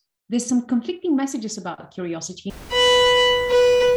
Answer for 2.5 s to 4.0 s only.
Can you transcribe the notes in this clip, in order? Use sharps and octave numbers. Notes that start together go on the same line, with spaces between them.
B4 B5
B4